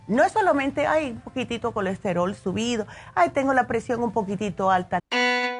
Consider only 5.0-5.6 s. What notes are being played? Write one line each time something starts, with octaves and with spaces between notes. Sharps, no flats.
B3